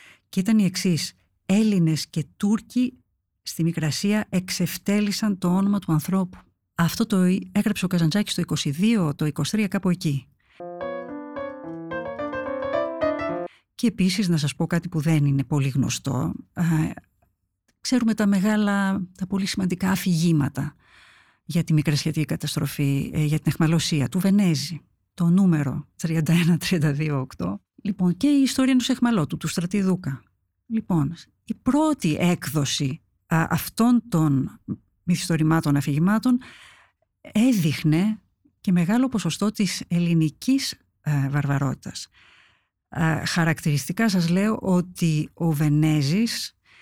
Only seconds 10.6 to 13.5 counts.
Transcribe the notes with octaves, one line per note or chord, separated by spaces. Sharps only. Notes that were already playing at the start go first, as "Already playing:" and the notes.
Already playing: F3
B3 C#5
D4
C4 C#5
E3
A#3 C5
C#5
D4 D5
C5
C4 C#5
C#5
E4 D5
D4 D#5
E5
F3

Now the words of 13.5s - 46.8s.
Και επίσης να σας πω κάτι που δεν είναι πολύ γνωστό. Ε, ξέρουμε τα μεγάλα, τα πολύ σημαντικά αφηγήματα για τη μικρασιατική καταστροφή, ε, για την εχμαλωσία του Βενέζη το νούμερο 31328. Λοιπόν, και η ιστορία του Εχμαλώτου, του Στρατιδούκα. Λοιπόν, η πρώτη έκδοση αυτών των μυθιστορημάτων αφηγημάτων έδειχνε και μεγάλο ποσοστό της ελληνικής α, βαρβαρότητας. χαρακτηριστικά σας λέω ότι ο Βενέζης